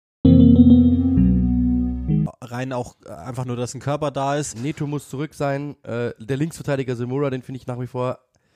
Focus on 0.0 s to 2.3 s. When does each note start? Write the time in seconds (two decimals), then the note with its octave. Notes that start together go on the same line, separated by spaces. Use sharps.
0.25 F2 C3 E3 A#3 C4
0.40 A#3
0.56 B3
0.70 B3
1.16 C2 B2 F#3
2.08 D#3 G#3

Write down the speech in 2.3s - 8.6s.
Rein auch äh, einfach nur, dass ein Körper da ist. Neto muss zurück sein. Äh, der Linksverteidiger Simura, den finde ich nach wie vor